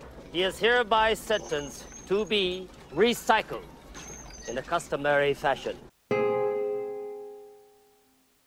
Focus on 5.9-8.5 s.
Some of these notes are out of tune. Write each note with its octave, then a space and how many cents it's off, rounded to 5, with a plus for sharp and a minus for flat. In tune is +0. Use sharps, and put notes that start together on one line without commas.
C4 -5 G#4 +0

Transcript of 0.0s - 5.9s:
he is hereby sentenced to be recycled in a customary fashion.